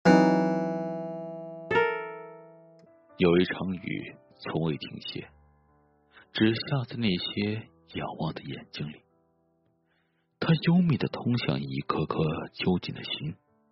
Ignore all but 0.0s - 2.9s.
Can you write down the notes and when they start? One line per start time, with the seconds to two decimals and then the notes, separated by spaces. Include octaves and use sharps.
0.06 E3 F#3 C4 D#4
1.71 A4 A#4